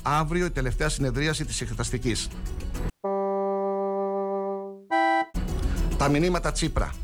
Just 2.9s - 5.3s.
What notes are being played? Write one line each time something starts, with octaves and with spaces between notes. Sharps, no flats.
G3
E4 G5 B5